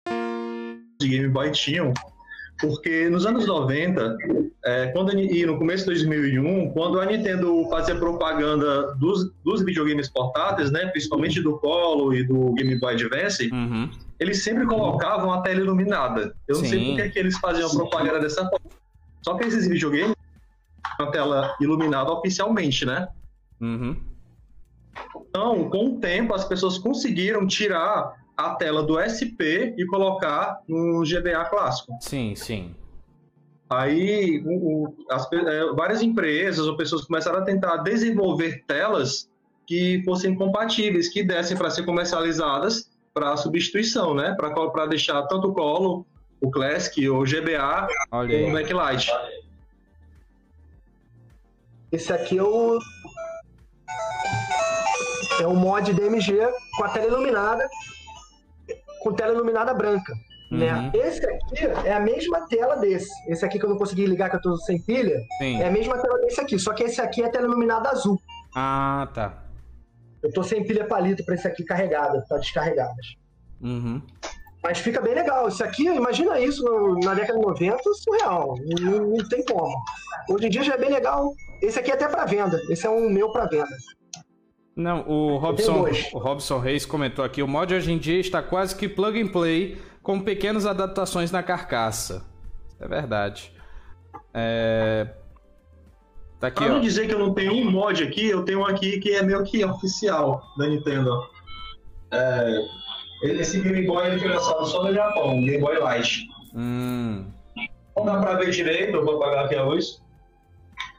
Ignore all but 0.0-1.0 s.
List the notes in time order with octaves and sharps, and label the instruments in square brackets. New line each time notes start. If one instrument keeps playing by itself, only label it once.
[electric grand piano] A#3 F4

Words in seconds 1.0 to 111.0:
de Game Boy tinham porque nos anos 90, é, quando, e no começo de 2001, quando a Nintendo fazia propaganda dos, dos videogames portáteis, né, principalmente do Polo e do Game Boy Advance, uhum. eles sempre colocavam a tela iluminada. Eu não Sim. sei por que, que eles faziam propaganda dessa forma. Só que esses videogames a tela iluminada oficialmente, né? Uhum. Então, com o tempo, as pessoas conseguiram tirar a tela do SP e colocar no GBA clássico. Sim, sim. Aí o, o, as, é, várias empresas ou pessoas começaram a tentar desenvolver telas que fossem compatíveis, que dessem para ser comercializadas para substituição, né? Para deixar tanto o Colo, o Classic ou o GBA Olha o backlight. Esse aqui é o é o mod DMG com a tela iluminada com tela iluminada branca. Né? Uhum. Né? Esse aqui é a mesma tela desse. Esse aqui que eu não consegui ligar, que eu tô sem pilha, Sim. é a mesma tela desse aqui. Só que esse aqui é a tela iluminada azul. Ah, tá. Eu tô sem pilha palito para esse aqui carregada, tá descarregada. Uhum. Mas fica bem legal. Isso aqui, imagina isso no, na década de 90, surreal. Não, não, tem como. Hoje em dia já é bem legal. Esse aqui é até para venda. Esse é um meu para venda. Não, o Robson, o Robson Reis comentou aqui: o mod hoje em dia está quase que plug and play, com pequenas adaptações na carcaça. É verdade. É... Tá aqui, pra não dizer que eu não tenho um mod aqui, eu tenho um aqui que é meio que oficial da Nintendo. É... Esse Game Boy ele foi lançado só no Japão, Game Boy Light. Hum. Não dá pra ver direito, eu vou apagar aqui a luz.